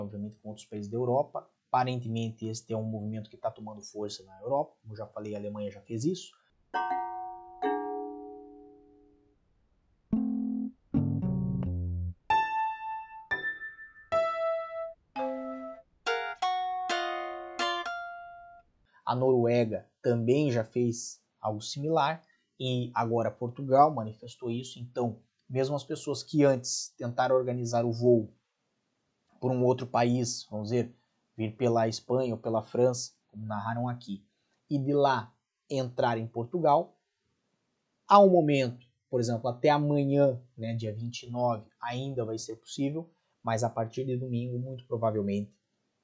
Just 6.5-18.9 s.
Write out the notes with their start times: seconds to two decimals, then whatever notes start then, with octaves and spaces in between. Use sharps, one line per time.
6.74 F4 C#5 F#5 A#5 C6 D6
6.91 F4 F#5
7.62 D4 E4 G#4 F#5
10.13 A3 C4
10.94 G#2 D3 A#3 C#4
11.22 D1 C3 F#3
11.66 F2
12.30 A5
13.31 A6
14.12 E5
15.16 C4 C5 E5 G#5
16.06 G#4 A#4 F5 F#5
16.42 F#4 F#5 C#6
16.89 F4 C#5 D#5 F#5
17.59 F4 D5 C6
17.86 F5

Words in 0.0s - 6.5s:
obviamente com outros países da Europa. Aparentemente este é um movimento que está tomando força na Europa, como já falei, a Alemanha já fez isso,